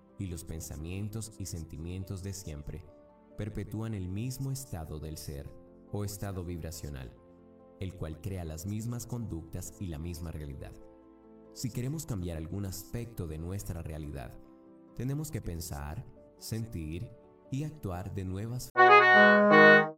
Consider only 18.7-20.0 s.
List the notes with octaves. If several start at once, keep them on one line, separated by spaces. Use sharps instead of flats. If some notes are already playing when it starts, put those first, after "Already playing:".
B2 F#4
G#4
F#4
G#3
D#3 F#4